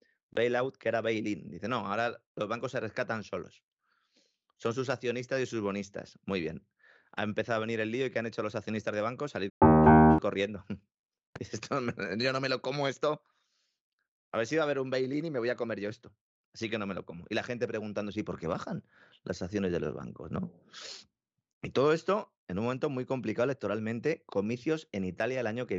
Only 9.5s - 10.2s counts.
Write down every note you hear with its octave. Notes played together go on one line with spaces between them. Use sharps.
D#2
D#2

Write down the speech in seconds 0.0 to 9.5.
bailout, que era bail-in. Dice, no, ahora los bancos se rescatan solos. Son sus accionistas y sus bonistas. Muy bien. Ha empezado a venir el lío y que han hecho los accionistas de bancos salir